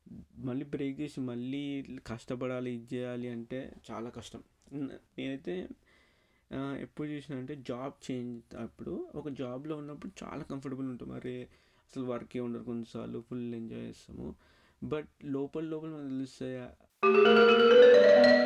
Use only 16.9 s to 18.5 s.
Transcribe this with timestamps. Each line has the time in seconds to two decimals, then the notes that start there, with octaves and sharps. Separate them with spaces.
17.03 A3 G4
17.14 G#4
17.25 A3 A#4
17.36 A#4
17.48 A#3 A4
17.60 A#4
17.71 C#4 B4
17.82 C#5
17.94 G#3 D5
18.04 D#5
18.09 D5
18.16 B3
18.24 D#5